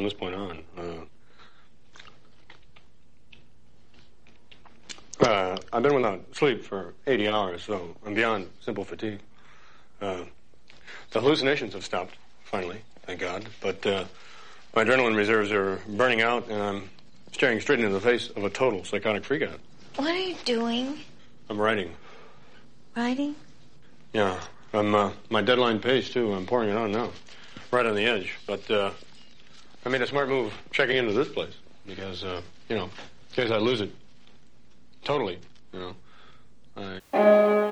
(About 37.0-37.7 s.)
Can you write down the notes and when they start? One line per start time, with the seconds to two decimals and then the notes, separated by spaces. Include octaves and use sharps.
37.13 G#3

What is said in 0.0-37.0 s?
this point on. Uh, uh, I've been without sleep for 80 hours, so I'm beyond simple fatigue. Uh, the hallucinations have stopped, finally, thank God, but uh, my adrenaline reserves are burning out, and I'm staring straight into the face of a total psychotic freakout. What are you doing? I'm writing. Writing? Yeah. I'm uh, my deadline page too. I'm pouring it on now, right on the edge. But uh, I made a smart move checking into this place because uh, you know, in case I lose it totally, you know, I